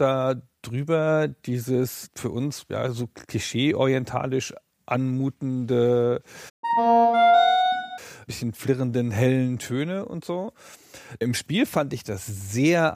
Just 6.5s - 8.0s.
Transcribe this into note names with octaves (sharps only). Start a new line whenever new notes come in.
A#5
A#3
F5
F#5